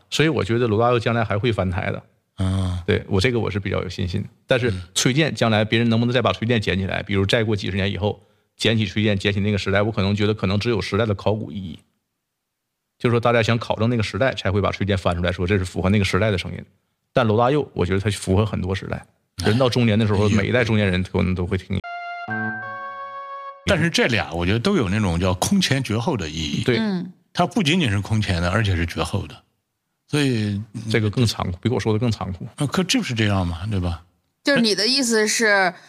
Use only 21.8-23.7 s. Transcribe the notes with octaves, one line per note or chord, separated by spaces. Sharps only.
F5
A2 F#5 G6
C#5